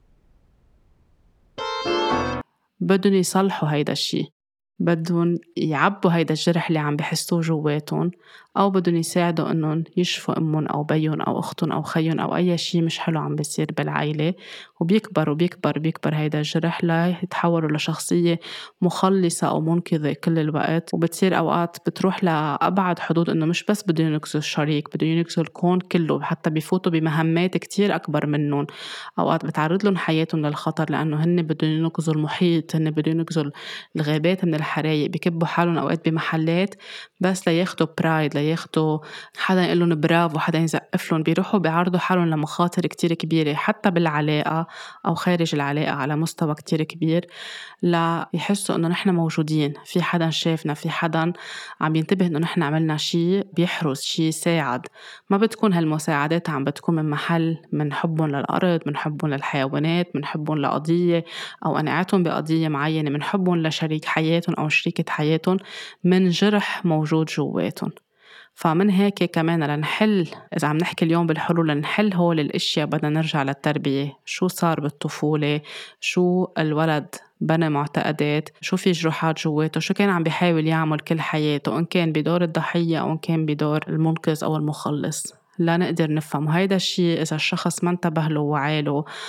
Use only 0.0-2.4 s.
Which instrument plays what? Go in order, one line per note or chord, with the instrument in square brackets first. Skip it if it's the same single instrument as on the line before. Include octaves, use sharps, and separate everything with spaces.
[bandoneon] A4 A#4 [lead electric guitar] C5
[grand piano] G#3 E7 [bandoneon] A#3 D4 A4 [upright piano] F4
[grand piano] F1 B3 C#6